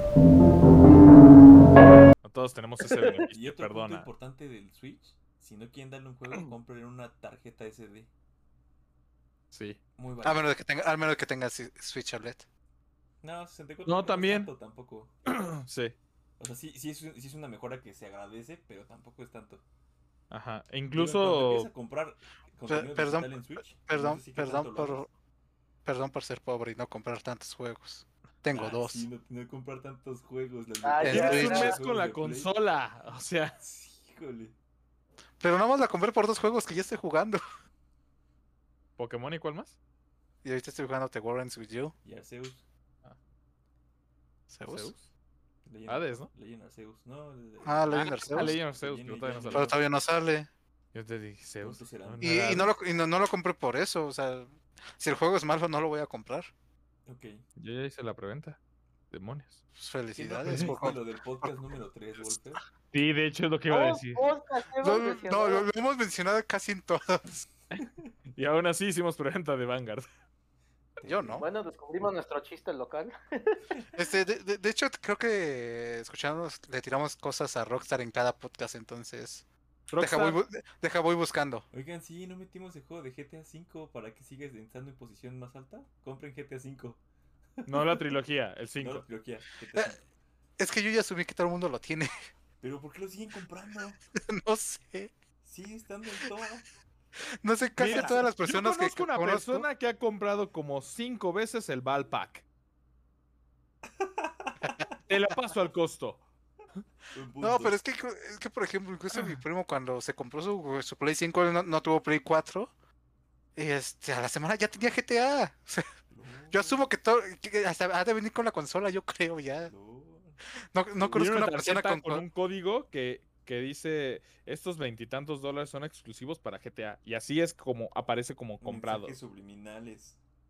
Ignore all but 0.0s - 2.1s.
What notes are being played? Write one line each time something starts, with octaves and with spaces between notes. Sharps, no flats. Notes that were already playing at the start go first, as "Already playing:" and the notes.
Already playing: D5
F1
F3
F1
D3
F#1
F#2
F#1
F#1 C#5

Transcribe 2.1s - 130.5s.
No todos tenemos ese beneficio. Y otro punto importante del Switch, si no quieren darle un juego, compren una tarjeta SD. Sí. Muy A barata. menos de que tenga, al menos de que tenga Switch OLED. No, 64 No, también. tanto tampoco. Sí. O sea, sí, sí, es, un- sí es una mejora que se agradece, pero tampoco es tanto. Ajá. E incluso. empiezas a comprar contenido perdón, digital en Switch, Perdón, no sé si perdón por perdón por ser pobre y no comprar tantos juegos. Tengo Ah, dos. Sí, no, no comprar tantos juegos. Ah. Tienes un mes con la consola. O sea. Sí, Híjole. Pero nada más la compré por dos juegos que ya estoy jugando. ¿Pokémon y cuál más? Y ahorita estoy jugando The War Ends With You. Y Arceus. Zeus. Zeus. Legend- Hades, ¿no? Legend Arceus. No, de- Ah, Legend Ah, Arceus. Legend Arceus, pero Legend todavía no. Pero salió. todavía no sale. Yo te dije Zeus. No, no Y, no lo, y no, no lo compré por eso. O sea, si el juego es malo, no lo voy a comprar. Ok. Yo ya hice la preventa. Demonios. Pues ¿Qué no felicidades. por- lo del podcast número 3, Wolfer? Sí, de hecho es lo que iba a Oh, decir. No, no, lo, lo hemos mencionado casi en todos. Y aún así hicimos preventa de Vanguard. Yo no. Bueno, descubrimos nuestro chiste local. Este, de, de- de hecho, creo que escuchamos, le tiramos cosas a Rockstar en cada podcast, entonces. Deja voy, bu- deja voy buscando. Oigan, sí, ¿no metimos el juego de GTA V para que sigas estando en posición más alta? Compren GTA V. No la trilogía, el No 5. la trilogía, V. Es que yo ya asumí que todo el mundo lo tiene. Pero ¿por qué lo siguen comprando? no sé. Sigue estando en todo. No sé, casi Mira, todas las personas yo que conozco una conozco- persona que ha comprado como cinco veces el Val Pack. Te la paso al costo. No, pero es que, es que, por ejemplo, incluso mi primo cuando se compró su, su Play 5, él no, no tuvo Play 4. Este, a la semana ya tenía GTA. O sea, No, yo asumo que todo, que hasta ha de venir con la consola, yo creo ya. no. No, no conozco Viene una persona con, con un código que, que dice estos veintitantos dólares son exclusivos para GTA. Y así es como aparece como comprado. Mensajes subliminales.